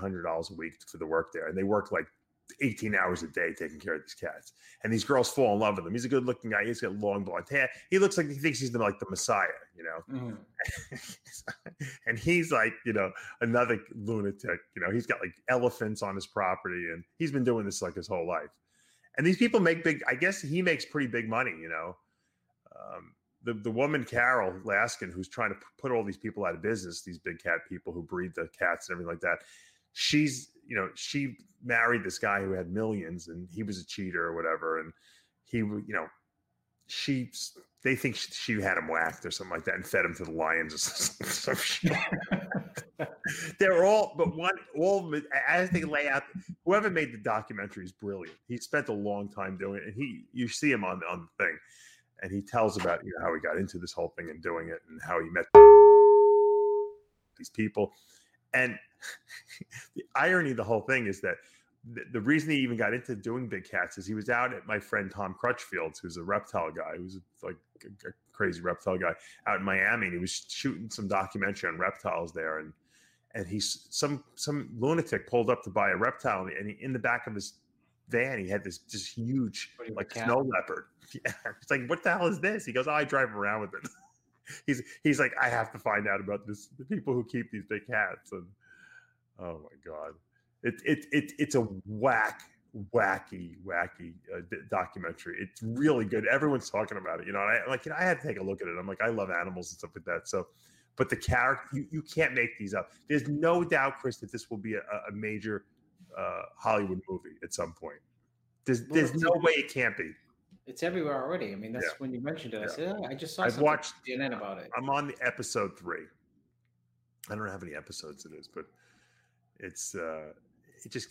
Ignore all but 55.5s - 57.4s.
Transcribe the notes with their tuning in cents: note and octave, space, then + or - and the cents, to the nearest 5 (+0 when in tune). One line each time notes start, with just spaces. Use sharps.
G#4 +0 A5 +40